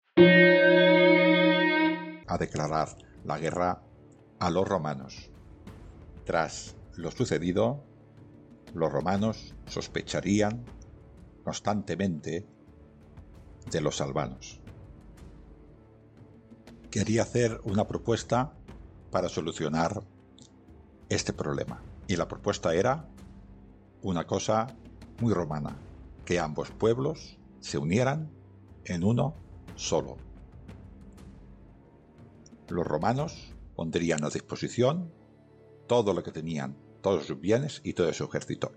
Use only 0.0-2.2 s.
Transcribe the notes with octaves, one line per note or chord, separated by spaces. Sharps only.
F3 D#4 C#5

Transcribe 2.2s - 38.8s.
a declarar la guerra a los romanos. Tras lo sucedido, los romanos sospecharían constantemente de los albanos. Quería hacer una propuesta para solucionar este problema. Y la propuesta era una cosa muy romana, que ambos pueblos se unieran en uno solo. Los romanos pondrían a disposición todo lo que tenían, todos sus bienes y todo su ejército.